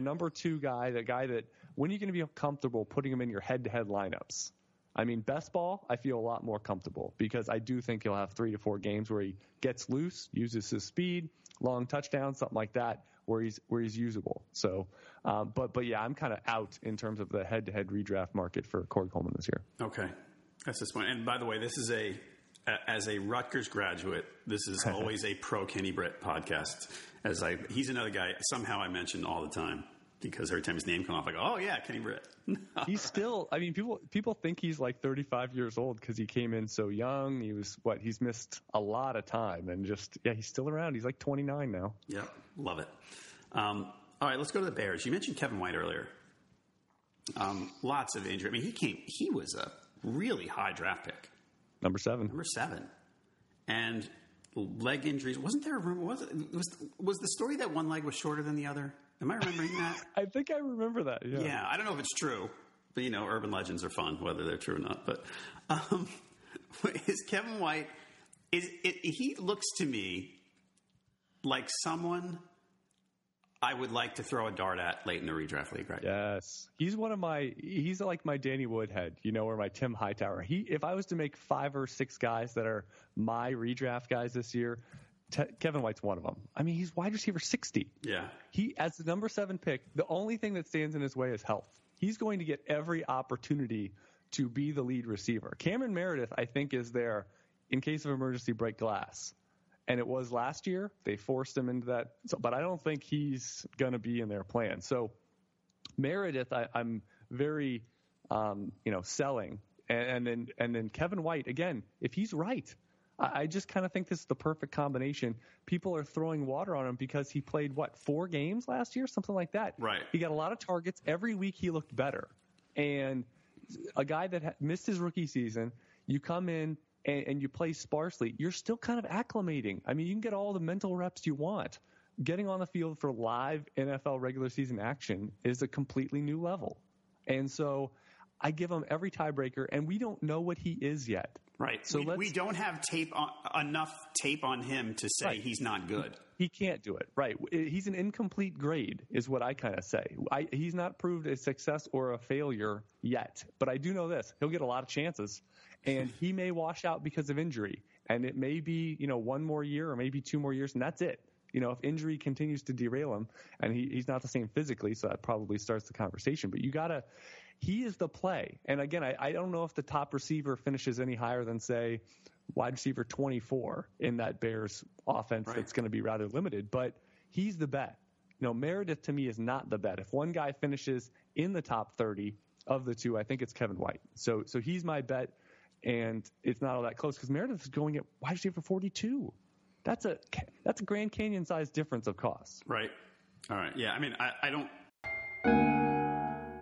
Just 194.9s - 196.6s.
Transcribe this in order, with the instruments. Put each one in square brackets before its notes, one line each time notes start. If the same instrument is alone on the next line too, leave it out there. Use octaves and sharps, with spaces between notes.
[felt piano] C7
[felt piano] D2 A#3 [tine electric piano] F#5 G#5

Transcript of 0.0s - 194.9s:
a number two guy. The guy that when are you going to be comfortable putting him in your head-to-head lineups? I mean, best ball, I feel a lot more comfortable because I do think he'll have three to four games where he gets loose, uses his speed, long touchdown, something like that, where he's where he's usable. So, um, but but yeah, I'm kind of out in terms of the head-to-head redraft market for Corey Coleman this year. Okay, that's this one. And by the way, this is a as a Rutgers graduate, this is always a pro Kenny Britt podcast. As I, he's another guy. Somehow I mention all the time because every time his name comes off, I go, "Oh yeah, Kenny Britt." he's still. I mean, people people think he's like 35 years old because he came in so young. He was what? He's missed a lot of time, and just yeah, he's still around. He's like 29 now. Yep, love it. Um, all right, let's go to the Bears. You mentioned Kevin White earlier. Um, lots of injury. I mean, he came. He was a really high draft pick. Number seven. Number seven. And leg injuries. Wasn't there a rumor? Was, it, was, was the story that one leg was shorter than the other? Am I remembering that? I think I remember that. Yeah. Yeah. I don't know if it's true, but you know, urban legends are fun, whether they're true or not. But um, is Kevin White? Is it, he looks to me like someone I would like to throw a dart at late in the redraft league, right? Yes, he's one of my. He's like my Danny Woodhead, you know, or my Tim Hightower. He, if I was to make five or six guys that are my redraft guys this year, Te- Kevin White's one of them. I mean, he's wide receiver sixty. Yeah, he as the number seven pick. The only thing that stands in his way is health. He's going to get every opportunity to be the lead receiver. Cameron Meredith, I think, is there in case of emergency break glass and it was last year. They forced him into that, so, but I don't think he's going to be in their plan. So Meredith, I, am very, um, you know, selling, and, and, then and then Kevin White again. If he's right, I, I just kind of think this is the perfect combination. People are throwing water on him because he played what four games last year, something like that. Right. He got a lot of targets every week. He looked better, and a guy that missed his rookie season. You come in and, and you play sparsely, you're still kind of acclimating. I mean, you can get all the mental reps you want. Getting on the field for live NFL regular season action is a completely new level. And so I give him every tiebreaker, and we don't know what he is yet. Right. So we, we don't have tape on, enough tape on him to say Right. he's not good. He can't do it. Right. He's an incomplete grade, is what I kind of say. I, he's not proved a success or a failure yet. But I do know this he'll get a lot of chances, and he may wash out because of injury. And it may be, you know, one more year or maybe two more years, and that's it. You know, if injury continues to derail him, and he, he's not the same physically, so that probably starts the conversation. But you got to, he is the play. And again, I, I don't know if the top receiver finishes any higher than, say, wide receiver 24 in that Bears offense Right. that's going to be rather limited, but he's the bet. You know, Meredith to me is not the bet. If one guy finishes in the top 30 of the two, I think it's Kevin White. So, so he's my bet, and it's not all that close because Meredith is going at wide receiver 42. That's a that's a Grand Canyon size difference of costs. Right. All right. Yeah. I mean, I, I don't